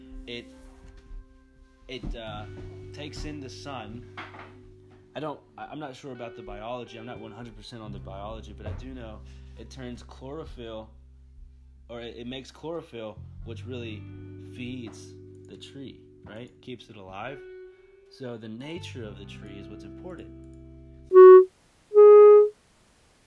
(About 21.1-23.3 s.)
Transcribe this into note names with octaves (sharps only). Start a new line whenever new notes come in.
F#4
G#4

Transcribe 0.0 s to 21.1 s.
it it uh, takes in the sun. I don't. I'm not sure about the biology. I'm not 100% on the biology, but I do know it turns chlorophyll or it, makes chlorophyll, which really feeds the tree, right? Keeps it alive. So the nature of the tree is what's important.